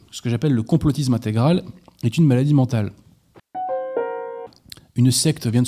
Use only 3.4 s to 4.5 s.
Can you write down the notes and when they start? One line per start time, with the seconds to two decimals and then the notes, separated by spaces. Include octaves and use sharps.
3.55 F#5
3.69 C5
3.97 A#4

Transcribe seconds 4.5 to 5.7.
Une secte vient de